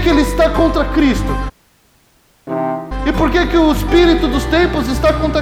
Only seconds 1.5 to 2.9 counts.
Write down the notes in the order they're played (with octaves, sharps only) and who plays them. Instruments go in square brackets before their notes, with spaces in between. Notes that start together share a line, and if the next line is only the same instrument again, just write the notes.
[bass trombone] C3 [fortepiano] E3 D#4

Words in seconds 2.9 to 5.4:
E por que, que o espírito dos tempos está contra